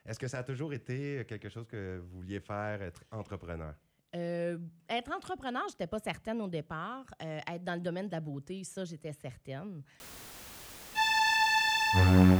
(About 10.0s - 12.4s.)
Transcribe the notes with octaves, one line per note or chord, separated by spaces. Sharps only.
A5
F#2